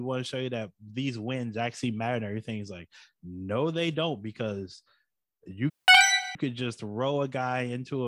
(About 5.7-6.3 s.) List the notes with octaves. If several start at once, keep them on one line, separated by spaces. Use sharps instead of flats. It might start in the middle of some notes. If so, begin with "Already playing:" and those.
F#5
G5
B6